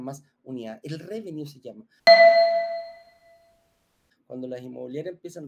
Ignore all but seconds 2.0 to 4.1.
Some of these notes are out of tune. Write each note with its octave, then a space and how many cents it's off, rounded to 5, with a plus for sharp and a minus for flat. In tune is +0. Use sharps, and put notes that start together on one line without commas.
E5 +35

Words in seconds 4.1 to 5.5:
cuando las inmobiliarias empiezan